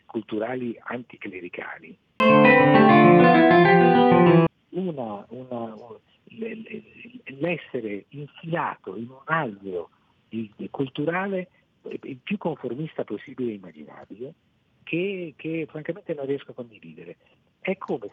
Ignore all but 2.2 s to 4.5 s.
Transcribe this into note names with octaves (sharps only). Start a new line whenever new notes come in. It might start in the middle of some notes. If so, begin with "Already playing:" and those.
Already playing: A3 C5
D3
C4 B4
D3
A3 G4
D3 F4
F3
B3 F4
B3 E4
F3 F4
F3 G4
B3
B3
F3
E3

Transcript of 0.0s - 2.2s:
culturali anticlericali,